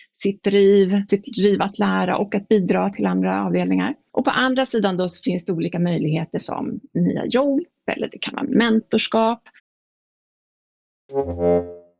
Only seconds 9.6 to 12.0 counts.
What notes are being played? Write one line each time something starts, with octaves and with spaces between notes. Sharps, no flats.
C#3
F2
F2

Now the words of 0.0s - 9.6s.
sitt driv, sitt driv att lära och att bidra till andra avdelningar. Och på andra sidan då så finns det olika möjligheter som nya jobb, eller det kan vara mentorskap,